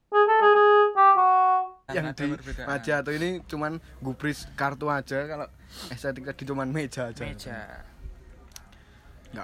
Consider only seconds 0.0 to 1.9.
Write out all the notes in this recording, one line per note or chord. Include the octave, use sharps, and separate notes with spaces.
G#4
A4
G#4
G#4
G4
F#4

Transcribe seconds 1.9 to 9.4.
yang ada di perbedaan. Majiato ini cuman gubris kartu aja, kalau estetik tadi cuman meja aja. meja Nggak